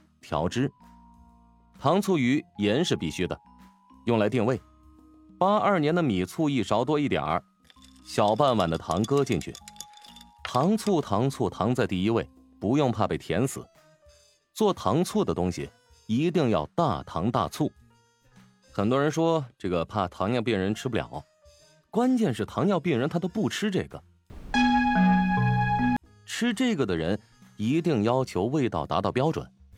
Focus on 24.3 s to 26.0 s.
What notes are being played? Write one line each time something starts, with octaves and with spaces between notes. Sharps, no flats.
B3 G#5
F#3
B2
B3